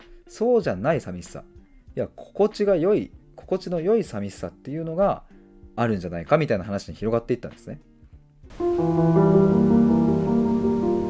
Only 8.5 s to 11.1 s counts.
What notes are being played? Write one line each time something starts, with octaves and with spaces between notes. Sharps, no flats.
F4
E3
E3
G3
G3
A#3
A#3
E3
G3
A#3
A#3
G3
F4